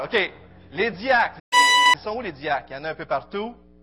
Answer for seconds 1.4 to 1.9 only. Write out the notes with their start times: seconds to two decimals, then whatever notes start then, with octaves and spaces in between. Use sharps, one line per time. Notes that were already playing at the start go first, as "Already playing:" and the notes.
1.53 B5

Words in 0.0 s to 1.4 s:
OK? Les diacres,